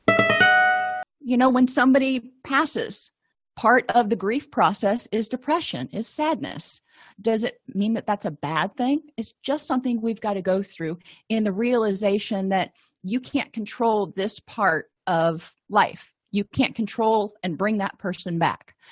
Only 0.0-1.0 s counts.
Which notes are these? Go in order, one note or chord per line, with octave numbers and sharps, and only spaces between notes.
E5
E5
D#5
F#5